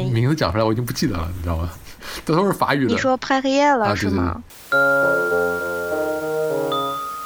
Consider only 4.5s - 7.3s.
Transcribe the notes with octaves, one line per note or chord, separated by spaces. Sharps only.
C#3 F6
F2
F2
F2
D#3
D#3
C#3
D#6